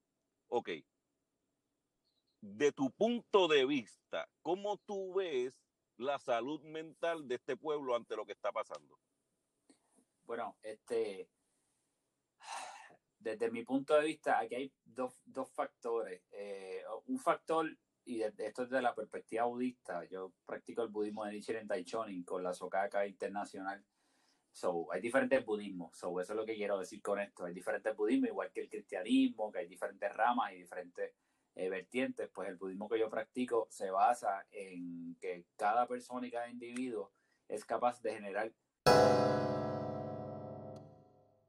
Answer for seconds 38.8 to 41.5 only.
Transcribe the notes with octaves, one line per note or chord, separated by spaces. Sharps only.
D2 G#2 C3 B4 E5 G#5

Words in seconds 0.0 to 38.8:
Ok. De tu punto de vista, ¿cómo tú ves la salud mental de este pueblo ante lo que está pasando? Bueno, este, desde mi punto de vista, aquí hay dos, factores. Eh, un factor, y esto es de la perspectiva budista, yo practico el budismo de Nichiren Taichonin con la Sokaka Internacional. So, hay diferentes budismos, so, eso es lo que quiero decir con esto. Hay diferentes budismos, igual que el cristianismo, que hay diferentes ramas y diferentes eh, vertientes. Pues el budismo que yo practico se basa en que cada persona y cada individuo es capaz de generar